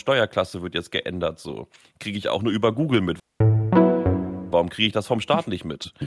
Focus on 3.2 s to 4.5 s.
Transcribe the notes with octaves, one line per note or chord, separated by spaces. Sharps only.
A2
F#3 B3 E4
F#2